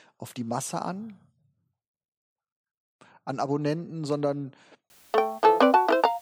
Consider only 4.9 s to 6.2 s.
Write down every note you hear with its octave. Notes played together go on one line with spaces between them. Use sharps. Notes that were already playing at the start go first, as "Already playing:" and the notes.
A3 G5
E3 F3 A4
C4 B4 D5
F#4 A5
E4 A#4 C5
F5 A#5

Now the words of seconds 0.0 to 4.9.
auf die Masse an, an Abonnenten, sondern